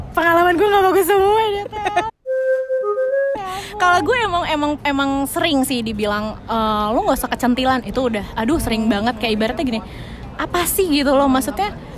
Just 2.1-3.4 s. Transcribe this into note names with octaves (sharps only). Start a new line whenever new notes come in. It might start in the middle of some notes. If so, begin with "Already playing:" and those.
C5
C5
G#4
C5
C#5